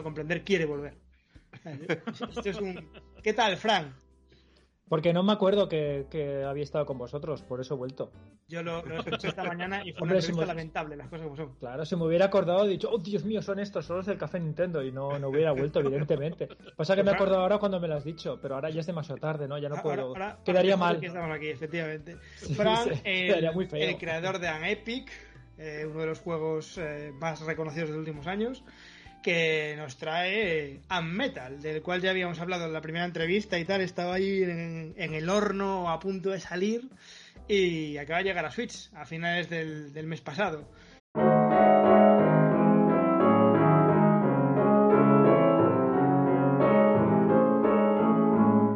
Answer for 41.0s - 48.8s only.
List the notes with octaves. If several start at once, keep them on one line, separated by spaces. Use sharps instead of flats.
D#3 A3 D#4 F#4 C5
G#3 D#4 F#4 C#5 E5
G#3 D#4 F#4 C#5 E5
D#3 G#3 C4 D#4
E3 G#3 C4
F#3 C4 E4
A2 F#3 C#4 G#4 C#5
D#3 F#3 C#4 E4 G#4
D#3 G#3 D#4 G#4
C#3 F#3 C4
G#3 C#4 G#4 D#5
C#3 G#3 C#4 E4 A4
E3 C4 E4 A4 C#5
C3 F#3 C4 E4 A4
C#3 F#3 C#4 F#4
C#3 F#3 C4
G#3 D#4 A4 C#5
C3 E3 G#3
A3 C#4 G#4 C5
G#3 D#4 A4 C#5
E3 A3 C#4 G#4
A2 G#3 C#4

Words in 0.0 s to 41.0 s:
a comprender, quiere volver. Esto es un... ¿Qué tal, Frank? Porque no me acuerdo que, que había estado con vosotros, por eso he vuelto. Yo lo, lo escuché esta mañana y fue Hombre, una si entrevista me- lamentable, las cosas como son. Claro, si me hubiera acordado, he dicho, oh Dios mío, son estos, son los del café Nintendo, y no, no hubiera vuelto, evidentemente. Pasa que me he acordado ahora cuando me lo has dicho, pero ahora ya es demasiado tarde, ¿no? Ya no puedo. Ahora- ahora- Quedaría ahora mal. que estamos aquí, efectivamente. Sí, Frank, sí, el, muy feo. el creador de An Epic, eh, uno de los juegos eh, más reconocidos de los últimos años, que nos trae Am Metal, del cual ya habíamos hablado en la primera entrevista y tal, estaba ahí en, el horno a punto de salir y acaba de llegar a Switch a finales del, del mes pasado.